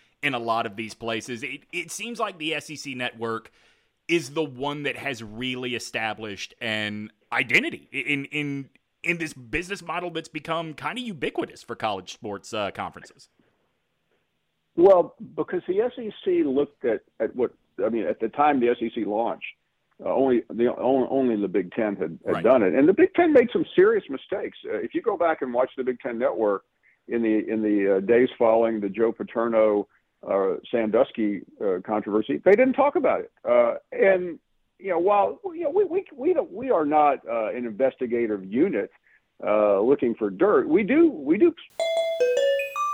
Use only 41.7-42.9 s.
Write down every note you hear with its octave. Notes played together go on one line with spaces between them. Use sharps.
E5
E5
B4
C#5
D#7
D6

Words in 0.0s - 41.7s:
in a lot of these places. It, it seems like the SEC network is the one that has really established an identity in in in this business model that's become kind of ubiquitous for college sports uh, conferences. Well, because the SEC looked at, at what I mean at the time the SEC launched, uh, only the only, the Big Ten had, had right. done it, and the Big Ten made some serious mistakes. Uh, if you go back and watch the Big Ten Network in the in the uh, days following the Joe Paterno uh, Sandusky uh, controversy, they didn't talk about it. Uh, and you know, while you know we we we don't, we are not uh, an investigative unit uh, looking for dirt, we do we do